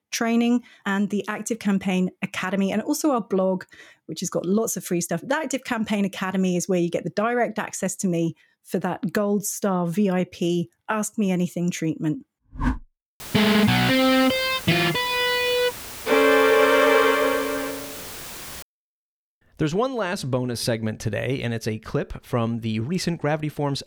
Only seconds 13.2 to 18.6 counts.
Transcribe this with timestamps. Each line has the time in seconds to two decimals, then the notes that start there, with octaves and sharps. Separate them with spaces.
13.35 G#3 A3
13.68 B2 F#3
13.89 C4
14.30 C5
14.68 E3 F4
14.95 B4
16.07 C#4 A4 A#4 C5 D5